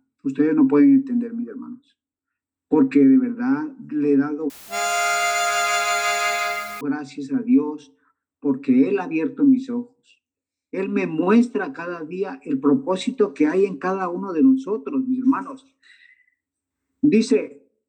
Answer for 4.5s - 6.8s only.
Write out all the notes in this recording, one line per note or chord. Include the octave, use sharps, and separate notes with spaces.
G#3 F5